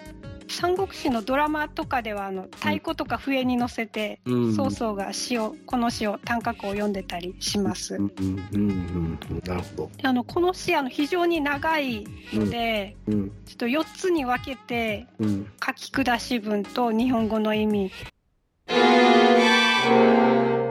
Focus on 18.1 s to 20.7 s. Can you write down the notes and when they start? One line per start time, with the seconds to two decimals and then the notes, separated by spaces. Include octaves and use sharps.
18.71 A#3 B3 F4 F#4 G#4 B4
19.39 G5 A5 B5 C#6 D6
19.79 C#2 C3 A#3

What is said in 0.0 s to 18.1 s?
三国志のドラマとかではあの太鼓とか笛に乗せて、うん。曹操が詩をこの詩を短歌句を読んでたりします。うんうんうんうん。なるほど。であのこの詩あの非常に長いので、うんちょっと4つに分けてうん書き下し文と日本語の意味